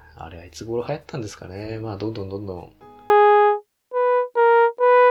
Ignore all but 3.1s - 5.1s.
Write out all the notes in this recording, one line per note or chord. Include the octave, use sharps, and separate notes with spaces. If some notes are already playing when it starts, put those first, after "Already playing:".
Already playing: G#4
B4
A#4
B4